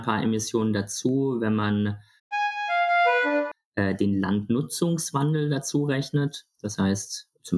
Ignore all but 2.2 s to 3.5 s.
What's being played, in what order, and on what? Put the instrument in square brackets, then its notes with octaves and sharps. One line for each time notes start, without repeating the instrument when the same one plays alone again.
[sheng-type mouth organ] G#5
G#5
F5
F5
B4
D4